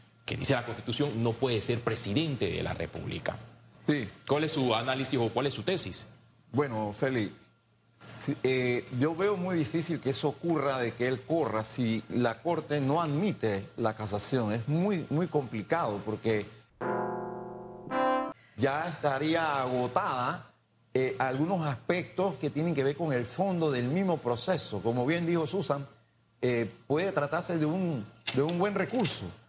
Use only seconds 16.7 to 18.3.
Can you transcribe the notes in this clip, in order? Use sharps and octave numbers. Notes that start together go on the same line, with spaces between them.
B2 F3 G#3
C4 D4 E4